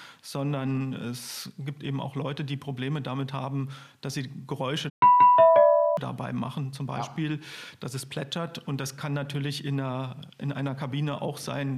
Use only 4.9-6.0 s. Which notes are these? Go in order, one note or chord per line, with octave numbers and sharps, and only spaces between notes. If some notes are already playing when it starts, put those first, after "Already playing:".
B5
B5
E5
D5